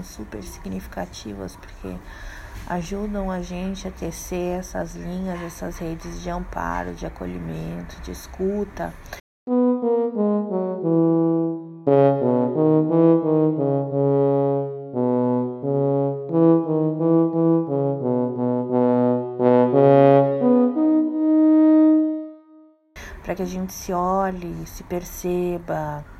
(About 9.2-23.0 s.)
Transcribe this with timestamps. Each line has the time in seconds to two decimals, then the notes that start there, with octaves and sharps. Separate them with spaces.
9.48 B3
9.82 A#3
10.16 G#3
10.51 F#3
10.84 E3
11.87 C#3
12.21 B2
12.55 D#3
12.90 E3
13.23 D#3
13.58 C#3
13.92 C#3
14.95 B2
15.63 C#3
16.31 E3
16.66 D#3
17.00 E3
17.34 E3
17.68 C#3
18.02 B2
18.37 B2
18.71 B2
19.39 B2
19.73 C#3
20.41 B3
20.76 D#4
21.10 D#4